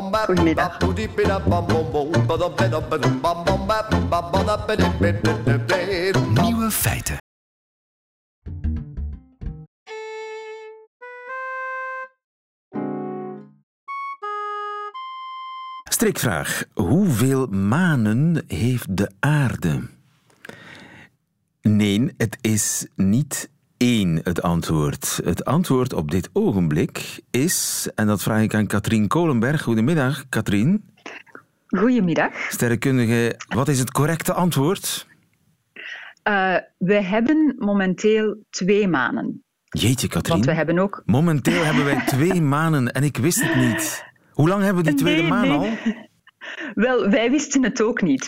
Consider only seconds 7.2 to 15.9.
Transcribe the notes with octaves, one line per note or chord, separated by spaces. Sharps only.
F2 D3
D#2
D3
D2
C4
D#3 C4
A4
B4
C5
D3 G#3 C4 F#4
C#6
G#4
C6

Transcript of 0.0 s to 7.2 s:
Goedemiddag. Nieuwe feiten.